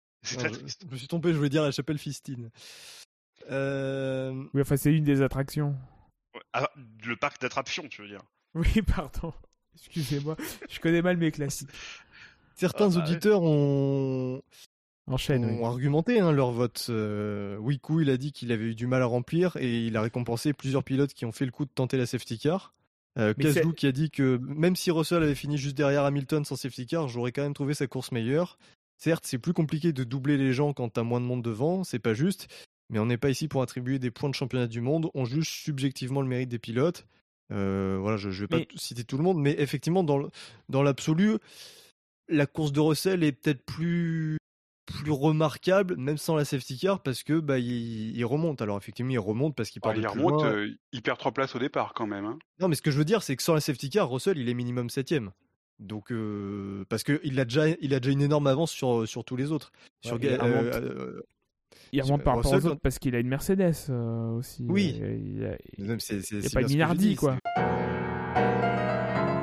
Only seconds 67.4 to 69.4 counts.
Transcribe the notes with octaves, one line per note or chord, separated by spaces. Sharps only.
F5
F1 E2 B2 F#3 A#3 F#5
B1 B2 G3 A#3 F#5
F5
D#5
E5
D#5
F#2 C#3 F3 G#3 E5
E5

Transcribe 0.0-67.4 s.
C'est très je, triste. je me suis trompé, je voulais dire la chapelle Fistine. Euh, oui enfin c'est une des attractions. Ah, le parc d'attraction, tu veux dire. Oui pardon. Excusez-moi, je connais mal mes classiques. Certains Ah, bah, auditeurs ont, Enchaîne. ont oui. argumenté hein, leur vote. Euh, Wiku, il a dit qu'il avait eu du mal à remplir et il a récompensé plusieurs pilotes qui ont fait le coup de tenter la safety car. Euh, Kazlou qui a dit que même si Russell avait fini juste derrière Hamilton sans safety car, j'aurais quand même trouvé sa course meilleure. Certes, c'est plus compliqué de doubler les gens quand t'as moins de monde devant, c'est pas juste, mais on n'est pas ici pour attribuer des points de championnat du monde, on juge subjectivement le mérite des pilotes. Euh, voilà, je, je vais pas Mais- citer tout le monde, mais effectivement, dans l'absolu, la course de Russell est peut-être plus plus remarquable, même sans la safety car, parce que bah il, il remonte. Alors effectivement, il remonte parce qu'il part Ah, de il plus remonte, loin. euh, il perd trois places au départ quand même. Hein. Non, mais ce que je veux dire, c'est que sans la safety car, Russell, il est minimum septième. Donc, euh, parce que il a déjà, il a déjà une énorme avance sur sur tous les autres. sur Ouais, il Ga- remonte. euh, Il remonte par rapport aux autres parce qu'il a une Mercedes euh, aussi. Oui. Il a, il- a c'est pas une Minardi, quoi.